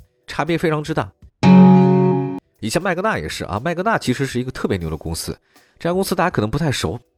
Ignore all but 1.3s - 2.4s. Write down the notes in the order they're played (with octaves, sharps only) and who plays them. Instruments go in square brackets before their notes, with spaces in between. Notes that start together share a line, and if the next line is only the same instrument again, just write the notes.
[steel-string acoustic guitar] C#3 F#3